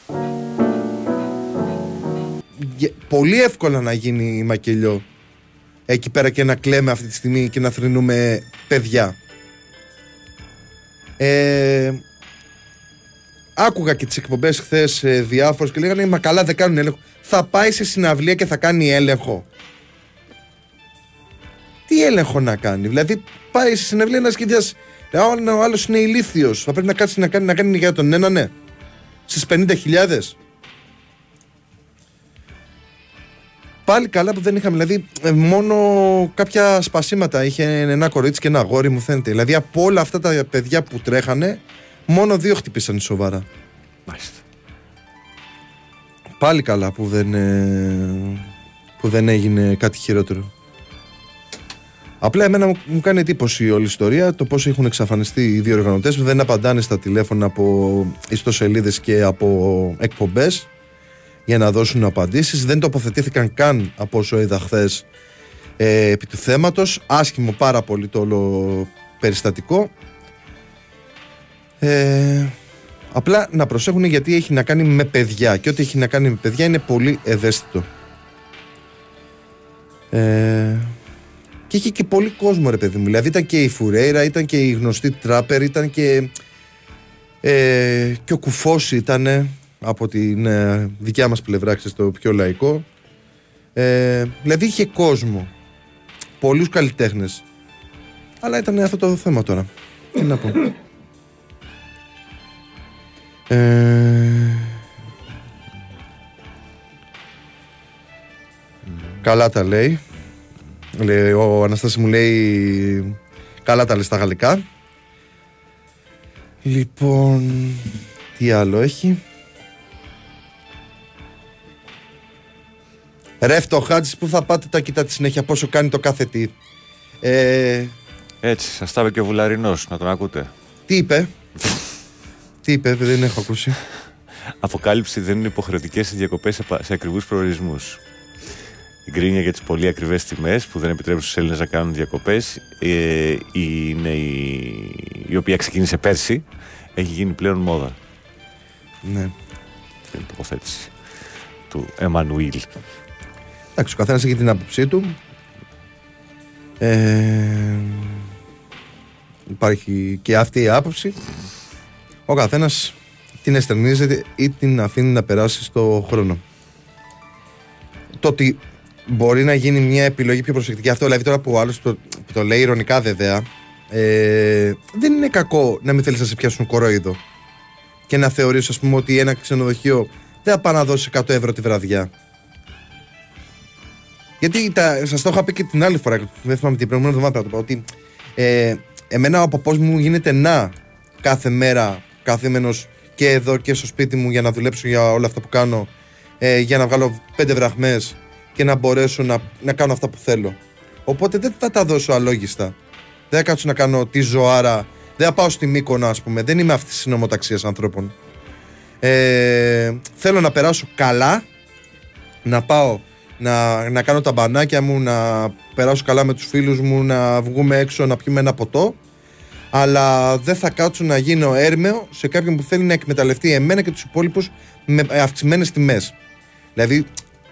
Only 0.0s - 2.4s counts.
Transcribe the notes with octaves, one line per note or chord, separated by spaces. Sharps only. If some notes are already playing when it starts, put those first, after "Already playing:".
D3 F#3 A#3
A#2 F#3 A3 D4
B2 F#3 B3 E4
F#2 C#3 E3 A3
D#3 F#3 A#3